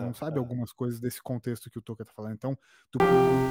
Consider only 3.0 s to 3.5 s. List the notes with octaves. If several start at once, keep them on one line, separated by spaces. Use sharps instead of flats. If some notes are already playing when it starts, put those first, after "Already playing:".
Already playing: F3 G4
C3
C3